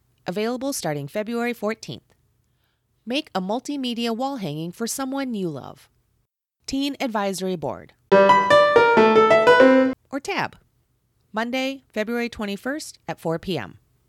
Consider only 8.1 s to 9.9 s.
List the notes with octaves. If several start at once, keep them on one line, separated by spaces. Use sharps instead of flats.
G3
B5
D5
A#4
A3
A4
E5
B4
C4